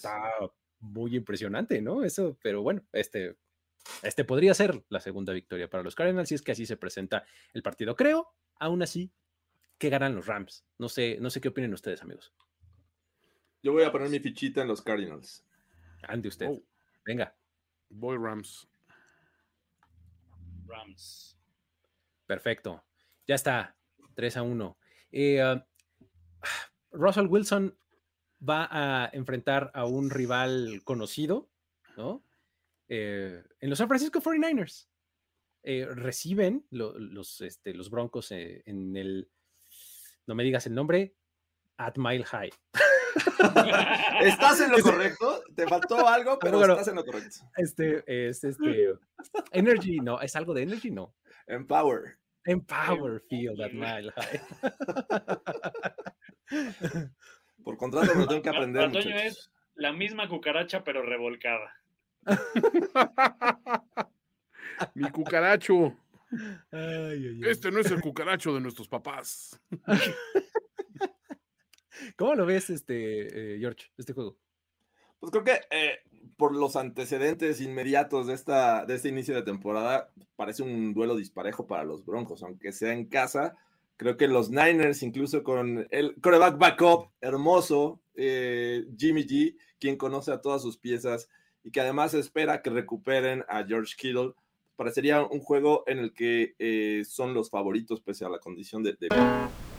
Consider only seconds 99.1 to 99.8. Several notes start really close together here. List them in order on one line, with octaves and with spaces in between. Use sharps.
G#3 B3 B2 C#4